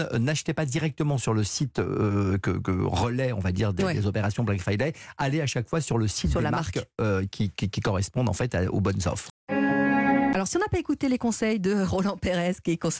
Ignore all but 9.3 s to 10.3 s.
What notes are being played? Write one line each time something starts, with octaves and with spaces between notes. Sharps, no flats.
G#3 C#4
C#3
B3
C#2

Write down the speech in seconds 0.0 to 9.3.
n'achetez pas directement sur le site euh, que, relaie, on va dire, des, opérations Black Friday. Allez à chaque fois sur le site de la marque, euh, qui, correspondent en fait aux bonnes offres.